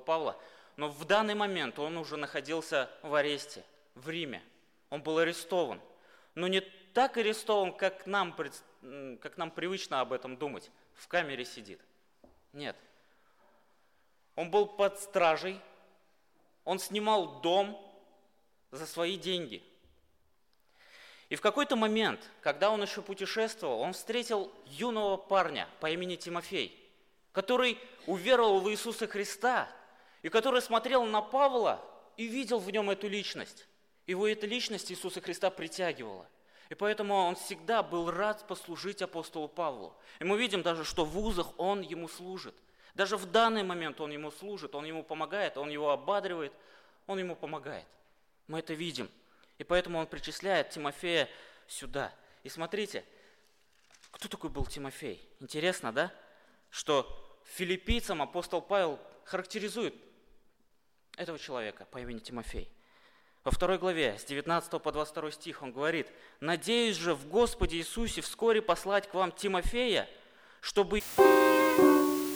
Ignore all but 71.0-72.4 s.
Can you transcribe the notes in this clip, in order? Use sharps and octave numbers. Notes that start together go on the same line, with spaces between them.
D#4 F#4 G4 C5 G5
D4 F#4